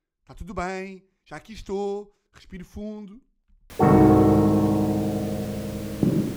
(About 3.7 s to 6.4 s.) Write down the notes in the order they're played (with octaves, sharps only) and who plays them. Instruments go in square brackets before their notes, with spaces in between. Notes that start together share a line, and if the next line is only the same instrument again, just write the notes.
[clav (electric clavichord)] C2 G#2 D#3 F#4 A4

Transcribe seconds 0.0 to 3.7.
está tudo bem, já aqui estou, respire fundo.